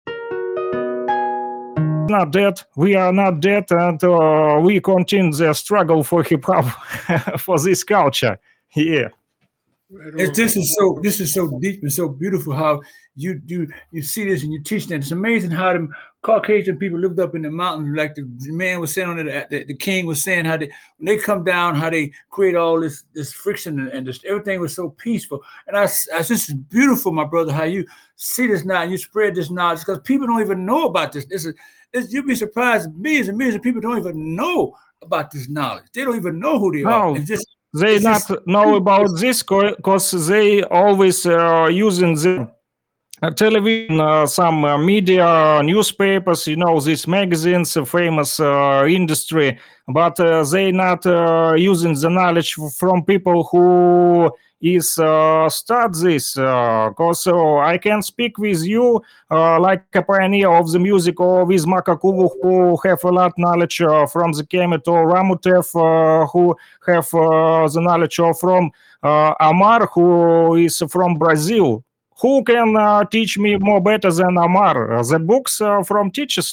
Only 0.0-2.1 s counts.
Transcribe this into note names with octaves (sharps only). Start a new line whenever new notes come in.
A#4
F#4
D#5
B3
G#5
D#3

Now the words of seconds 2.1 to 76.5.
not dead. We are not dead, and uh, we continue the struggle for hip hop for this culture. Yeah. It's, this is so this is so deep and so beautiful how you you you see this and you teach that. It's amazing how them Caucasian people lived up in the mountains, like the man was saying on it, the, the king was saying how they when they come down, how they create all this this friction and, and just everything was so peaceful. And I, s- I this is beautiful, my brother, how you see this now and you spread this knowledge because people don't even know about this. This is this, you'd be surprised, millions and millions of people don't even know about this knowledge. They don't even know who they are. No, It's just they it's not just know about this because they always uh, using the uh, television, uh, some uh, media, newspapers, you know, these magazines, uh, famous uh, industry, but uh, they not uh, using the knowledge from people who is uh, start this. Because I can speak with you uh, like a pioneer of the music or with Makakuvu who have a lot of knowledge uh, from the Kemet or Ramotep uh, who have uh, the knowledge from uh, Amar who is from Brazil who can uh, teach me more better than Amar? Uh, The books uh, from teachers?